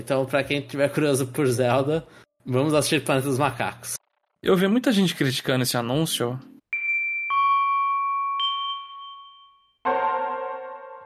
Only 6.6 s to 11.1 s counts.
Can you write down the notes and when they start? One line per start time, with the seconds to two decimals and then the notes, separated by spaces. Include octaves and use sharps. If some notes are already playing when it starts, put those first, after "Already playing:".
6.73 D7
7.30 C#6
8.40 G7
9.85 A#4 C5 C#5 F#5 A5 C6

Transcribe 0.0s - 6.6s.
Então, pra quem tiver curioso por Zelda, vamos assistir Planeta dos Macacos. Eu vi muita gente criticando esse anúncio,